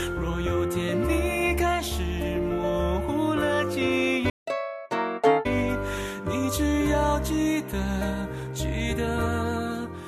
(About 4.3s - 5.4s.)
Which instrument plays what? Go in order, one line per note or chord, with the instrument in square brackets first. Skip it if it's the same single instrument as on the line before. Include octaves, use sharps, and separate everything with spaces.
[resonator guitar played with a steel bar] C#5 E5
F#3 A#3 E4
[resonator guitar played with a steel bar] D#3 C#4 F5 [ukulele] A4